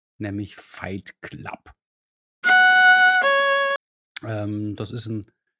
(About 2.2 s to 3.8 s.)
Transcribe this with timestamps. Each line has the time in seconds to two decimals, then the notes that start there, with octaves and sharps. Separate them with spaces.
2.44 F#5
3.23 C#5